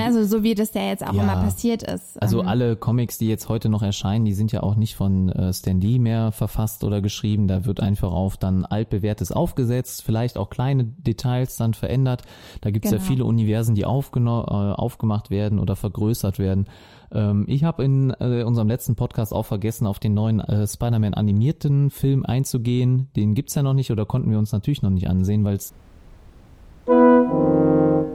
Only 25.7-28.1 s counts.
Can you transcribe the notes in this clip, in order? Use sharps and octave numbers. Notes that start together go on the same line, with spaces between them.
B3 E4 B4
F2 D#3 C4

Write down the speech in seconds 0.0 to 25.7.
Also so wie das ja jetzt auch ja. immer passiert ist. Also Ähm, alle Comics, die jetzt heute noch erscheinen, die sind ja auch nicht von äh, Stan Lee mehr verfasst oder geschrieben. Da wird einfach auf dann altbewährtes aufgesetzt, vielleicht auch kleine Details dann verändert. Da gibt's ja Genau. viele Universen, die aufgeno- äh, aufgemacht werden oder vergrößert werden. Ähm, ich habe in äh, unserem letzten Podcast auch vergessen, auf den neuen äh, Spider-Man animierten Film einzugehen. Den gibt's ja noch nicht oder konnten wir uns natürlich noch nicht ansehen, weil es